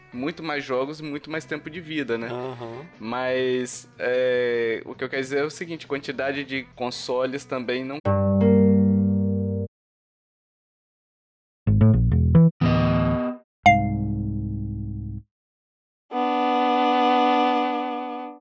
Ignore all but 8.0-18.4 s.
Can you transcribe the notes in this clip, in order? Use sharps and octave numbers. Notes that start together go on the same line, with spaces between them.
G2
A#3
G#1
A2
A#1
E1
E3
D2 A2 E3 B3 G4 D#5
C2 G#2 F5 C7
B3 D4